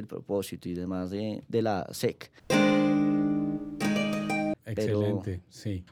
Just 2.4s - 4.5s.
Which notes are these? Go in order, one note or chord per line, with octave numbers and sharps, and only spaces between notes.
D#3 G#3 D4 C5
D#3 G#3 D#4 D5
D5
D#5
G5